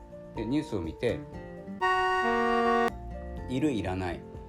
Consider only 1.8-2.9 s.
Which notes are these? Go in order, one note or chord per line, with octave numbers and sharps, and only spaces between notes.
F#4 A#5
A#3
F#4